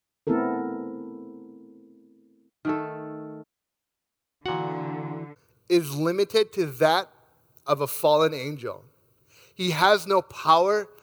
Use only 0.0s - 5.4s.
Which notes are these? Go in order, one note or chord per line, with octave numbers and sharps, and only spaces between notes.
A3 B3 C4 E4 A4 A#4
D#3 A3 A4
A#2 D3 E3 F#4 F#5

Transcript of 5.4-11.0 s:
is limited to that of a fallen angel. He has no power